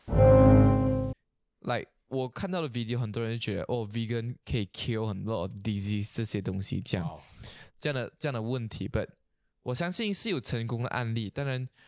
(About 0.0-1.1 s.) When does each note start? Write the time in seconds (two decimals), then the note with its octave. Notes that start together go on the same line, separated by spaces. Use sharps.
0.10 G#1 C#3 C4